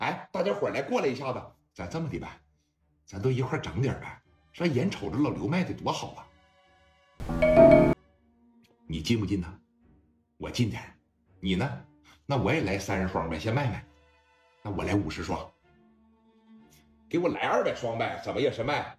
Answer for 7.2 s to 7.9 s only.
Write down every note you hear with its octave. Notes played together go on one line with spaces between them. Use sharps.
E2
D#5
C#3 F3 A#3 D#4 E5
D#5